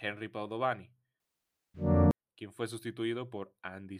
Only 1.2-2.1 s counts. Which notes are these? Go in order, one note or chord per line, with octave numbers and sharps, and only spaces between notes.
F2 D3 F#3 A#3 D4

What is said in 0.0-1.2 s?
Henry Padovani,